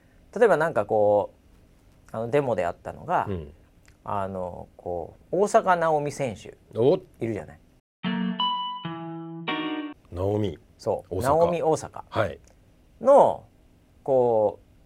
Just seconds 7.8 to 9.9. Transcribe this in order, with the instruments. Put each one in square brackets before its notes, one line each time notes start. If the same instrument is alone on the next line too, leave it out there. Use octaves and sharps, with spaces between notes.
[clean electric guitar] F#3 A3 A#3
B5
E3
D4 D#4 F#4 A#4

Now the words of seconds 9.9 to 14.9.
直美。そう。大阪。直美大阪はい。のこう